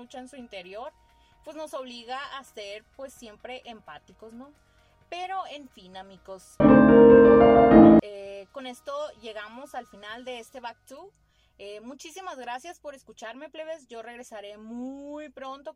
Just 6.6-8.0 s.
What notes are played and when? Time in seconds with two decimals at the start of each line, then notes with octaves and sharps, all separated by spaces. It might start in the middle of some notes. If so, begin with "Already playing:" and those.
Already playing: D2 D3 A3 C4 D#4 D5
6.68 C5
6.88 A#4
7.10 C5
7.25 D5
7.40 F5
7.55 F5
7.70 A1 A2 A3 D4 D#5